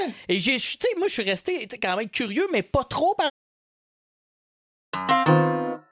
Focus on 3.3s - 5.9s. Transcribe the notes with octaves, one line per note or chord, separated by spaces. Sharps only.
F#2
C4 F5
D#3 B3 C4 F4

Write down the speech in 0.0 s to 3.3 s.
Et j'ai, tu sais, moi, je suis resté quand même curieux, mais pas trop par